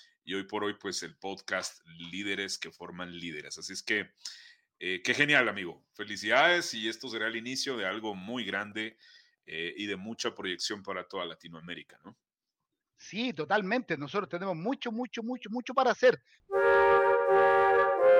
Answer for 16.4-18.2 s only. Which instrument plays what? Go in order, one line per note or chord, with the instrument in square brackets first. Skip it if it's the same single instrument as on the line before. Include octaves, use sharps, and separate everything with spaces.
[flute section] G4 A#4 C#5
G4 A#4 C#5
F4 G#4 C5